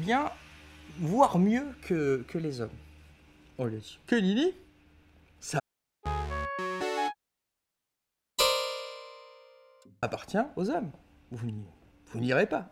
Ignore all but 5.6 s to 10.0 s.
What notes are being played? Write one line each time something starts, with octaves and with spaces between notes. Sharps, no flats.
D2 G#4
C#5
F#3
D4 F#4 A4
G#5
A#4 C5 D5 D#5 A#5 B5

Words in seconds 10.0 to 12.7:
appartient aux hommes. Vous vous n'irez pas,